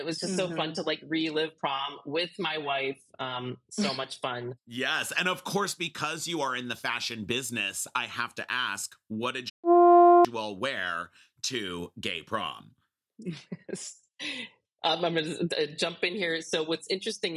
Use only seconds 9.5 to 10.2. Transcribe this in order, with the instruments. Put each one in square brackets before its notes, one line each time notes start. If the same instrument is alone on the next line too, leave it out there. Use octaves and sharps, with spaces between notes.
[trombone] F4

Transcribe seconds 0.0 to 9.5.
it was just mm-hmm. so fun to like relive prom with my wife. Um, so much fun. Yes. And of course, because you are in the fashion business, I have to ask what did